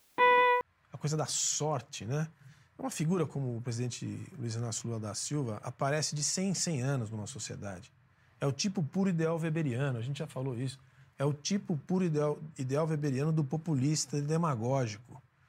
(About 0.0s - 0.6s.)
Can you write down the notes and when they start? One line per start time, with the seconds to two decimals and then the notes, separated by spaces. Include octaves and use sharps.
0.19 B4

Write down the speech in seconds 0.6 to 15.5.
A coisa da sorte, né? Uma figura como o presidente Luiz Inácio Lula da Silva aparece de 100 em 100 anos numa sociedade. É o tipo puro ideal weberiano, a gente já falou isso. É o tipo puro ideal, ideal weberiano do populista e demagógico.